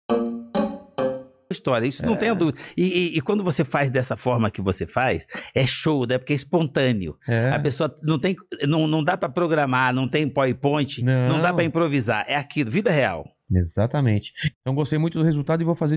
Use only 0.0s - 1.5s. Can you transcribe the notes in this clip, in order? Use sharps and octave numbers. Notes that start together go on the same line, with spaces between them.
A#2
G3 C#4
C3